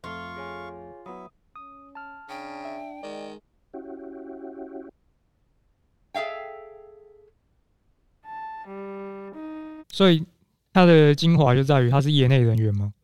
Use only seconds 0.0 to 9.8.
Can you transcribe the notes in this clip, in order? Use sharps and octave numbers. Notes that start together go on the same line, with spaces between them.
F2 A3 F4 F5 C#6
G#4 C#5 G#5
F#3 B3 E4 E5 D#6
C#4 D#6
A5 F6
C#3 D4 G5
E5
D#3 G#3 D5
C#4 E4 F#4 G4
G#4 A4 E5 F5 G5
A5
G3
D#4